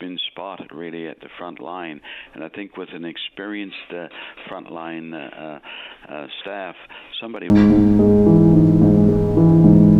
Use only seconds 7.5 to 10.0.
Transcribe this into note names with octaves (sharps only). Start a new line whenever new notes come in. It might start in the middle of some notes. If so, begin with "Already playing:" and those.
Already playing: G#2
G#2
G#3
E3
G#2
G#2
G#3
E3
G#2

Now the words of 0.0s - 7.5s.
been spotted really at the front line? And I think with an experienced uh, frontline uh, uh, staff, somebody